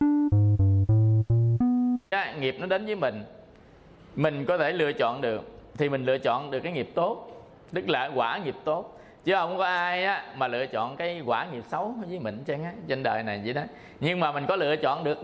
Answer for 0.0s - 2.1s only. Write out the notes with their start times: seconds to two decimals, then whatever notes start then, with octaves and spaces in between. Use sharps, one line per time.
0.01 D4
0.32 G#2
0.59 G2
0.89 A2
1.30 A#2
1.60 B3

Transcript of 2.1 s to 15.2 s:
á, nghiệp nó đến với mình mình có thể lựa chọn được thì mình lựa chọn được cái nghiệp tốt tức là quả nghiệp tốt chứ không có ai á mà lựa chọn cái quả nghiệp xấu với mình chăng á, trên đời này vậy đó. Nhưng mà mình có lựa chọn được